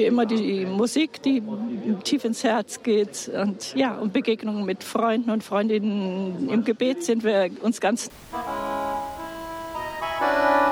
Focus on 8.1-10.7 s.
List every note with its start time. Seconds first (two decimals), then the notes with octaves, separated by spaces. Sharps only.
8.33 A#3 B3 E4
8.46 G#3 C#4 E4
9.18 E4
9.75 B2 D#5 A#5
10.02 E5 G#5 B5 C#6
10.21 C#4 D4 E4 F#4 B4 D5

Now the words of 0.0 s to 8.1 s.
immer die Musik, die tief ins Herz geht und ja und Begegnungen mit Freunden und Freundinnen im Gebet sind wir uns ganz